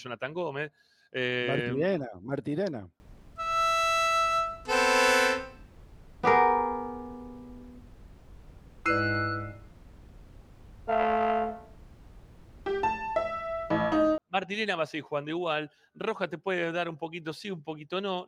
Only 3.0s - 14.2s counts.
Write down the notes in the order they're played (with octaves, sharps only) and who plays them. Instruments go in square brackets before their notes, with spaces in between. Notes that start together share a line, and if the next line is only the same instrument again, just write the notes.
[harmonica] E5
B3 C4 A4
[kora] B3 G4 G#4 A#4
[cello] G#2 [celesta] E4 B4 D5 [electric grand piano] E6 C7 D#7 [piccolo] F#6
[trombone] A3 [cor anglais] F5
[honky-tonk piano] G4
A5
E5
A1
D#4